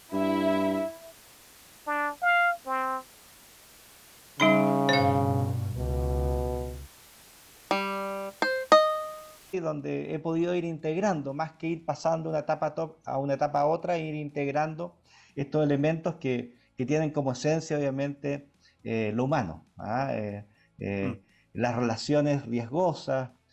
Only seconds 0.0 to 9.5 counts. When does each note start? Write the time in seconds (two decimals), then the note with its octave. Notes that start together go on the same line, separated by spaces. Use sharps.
0.12 G2 E4 E5
1.87 D4
2.22 F5
2.66 C4
4.40 C#3 G3 D#4 B5
4.89 G2 B2 C5 F5
5.77 C#2 B2
7.71 G3
8.42 C5
8.72 D#5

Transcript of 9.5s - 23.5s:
y donde he podido ir integrando, más que ir pasando una etapa a una etapa a otra, ir integrando estos elementos que, tienen como esencia, obviamente, eh, lo humano. ¿ah? Eh, eh, mm. Las relaciones riesgosas,